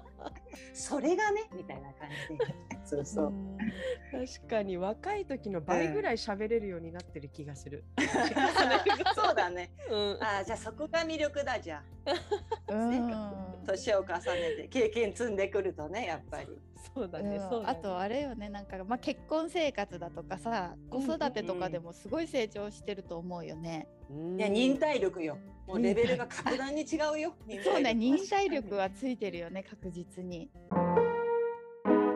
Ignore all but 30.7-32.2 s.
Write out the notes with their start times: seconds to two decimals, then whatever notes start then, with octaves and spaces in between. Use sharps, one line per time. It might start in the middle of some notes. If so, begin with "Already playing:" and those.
30.71 F1 F3
30.96 A#4
31.85 G#3 B3 D#4